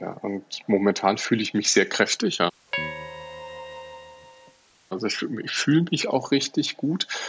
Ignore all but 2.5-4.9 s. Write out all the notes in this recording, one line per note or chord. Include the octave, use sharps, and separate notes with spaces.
D#2 C5 C#5 A#5 B5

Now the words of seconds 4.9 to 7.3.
Also ich, ich fühle mich auch richtig gut.